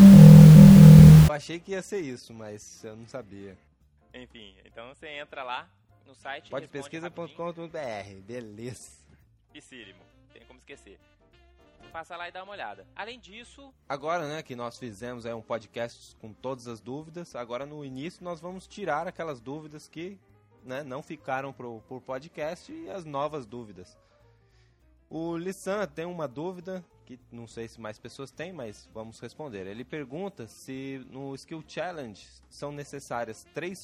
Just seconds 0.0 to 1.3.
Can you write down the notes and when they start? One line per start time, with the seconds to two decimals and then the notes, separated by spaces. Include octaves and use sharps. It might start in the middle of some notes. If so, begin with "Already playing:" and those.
Already playing: G3
0.13 D#3
0.35 D#2
0.55 G3
0.76 D#3
0.97 D#2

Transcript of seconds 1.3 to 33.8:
achei que ia ser isso, mas eu não sabia. Enfim, então você entra lá no site responde rapidinho. Podpesquisa.com.br, beleza. Piscílimo, tem como esquecer. Passa lá e dá uma olhada. Além disso, Agora, né, que nós fizemos é um podcast com todas as dúvidas, agora no início nós vamos tirar aquelas dúvidas que né, não ficaram pro, por podcast e as novas dúvidas. O Lissan tem uma dúvida que não sei se mais pessoas têm, mas vamos responder. Ele pergunta se no Skill Challenge são necessárias três